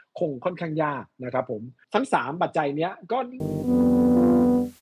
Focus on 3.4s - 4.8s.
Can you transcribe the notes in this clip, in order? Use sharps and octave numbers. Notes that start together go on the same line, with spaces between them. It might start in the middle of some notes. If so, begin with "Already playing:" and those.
Already playing: G1 D#3
F2 D3 G3 B3
F4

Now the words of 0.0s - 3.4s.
คงค่อนข้างยากนะครับผม ทั้ง 3 ปัจจัยเนี้ยก็